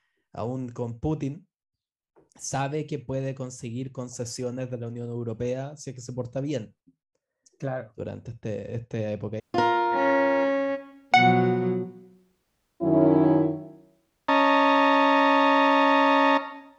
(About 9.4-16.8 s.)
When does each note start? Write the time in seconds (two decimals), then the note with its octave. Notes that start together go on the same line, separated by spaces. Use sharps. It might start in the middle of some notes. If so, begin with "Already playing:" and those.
9.54 F4 A#4
9.94 C#4
11.14 B2 F3 F#3 F#5
12.82 F#2 D#3 F#3 C#4 E4
14.28 C#4 D#5 A5 A#5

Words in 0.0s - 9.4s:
aún con Putin, sabe que puede conseguir concesiones de la Unión Europea si es que se porta bien. Claro. Durante este, esta época.